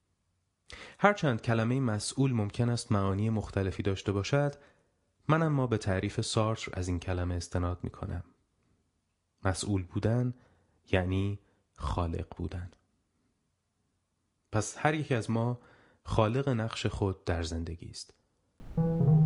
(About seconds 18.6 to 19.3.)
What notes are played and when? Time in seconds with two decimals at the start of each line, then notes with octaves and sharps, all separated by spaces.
18.77 E3
19.00 C#3
19.07 D#3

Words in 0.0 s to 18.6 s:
هرچند کلمه مسئول ممکن است معانی مختلفی داشته باشد، من اما به تعریف سارتر از این کلمه استناد می کنم. مسئول بودن یعنی خالق بودن. پس هر یک از ما خالق نقش خود در زندگی است.